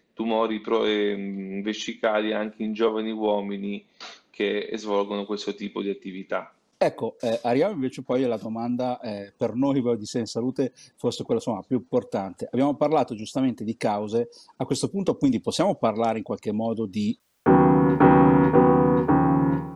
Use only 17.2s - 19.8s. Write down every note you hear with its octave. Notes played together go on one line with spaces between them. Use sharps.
D#2 C#3 F#3 B3
D#2 C#3 F#3 B3
D#2 C#3 F#3 B3
D#2 C#3 F3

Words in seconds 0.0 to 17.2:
tumori pro- eh, vescicali anche in giovani uomini che svolgono questo tipo di attività. Ecco, eh, arriviamo invece poi alla domanda eh, per noi di Sei in Salute, forse quella insomma, più importante. Abbiamo parlato giustamente di cause, a questo punto quindi possiamo parlare in qualche modo di